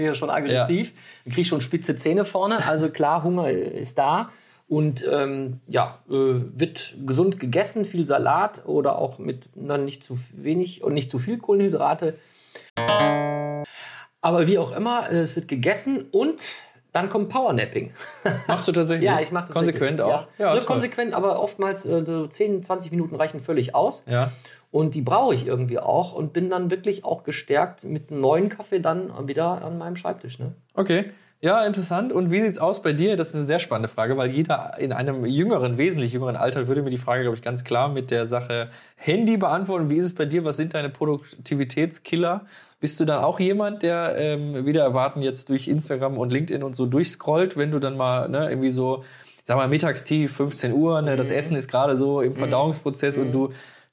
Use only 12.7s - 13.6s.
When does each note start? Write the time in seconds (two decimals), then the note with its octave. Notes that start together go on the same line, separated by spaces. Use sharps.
12.77 A#2
12.88 G#3
12.99 D3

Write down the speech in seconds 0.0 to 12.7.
ich ja schon aggressiv. Dann kriege ich schon spitze Zähne vorne. Also klar, Hunger ist da. Und ähm, ja, äh, wird gesund gegessen, viel Salat oder auch mit na, nicht zu wenig und nicht zu viel Kohlenhydrate.